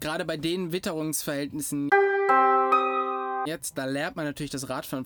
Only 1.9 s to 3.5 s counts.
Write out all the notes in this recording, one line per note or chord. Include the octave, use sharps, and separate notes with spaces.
G4
C4
D#6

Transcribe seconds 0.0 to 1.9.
gerade bei den Witterungsverhältnissen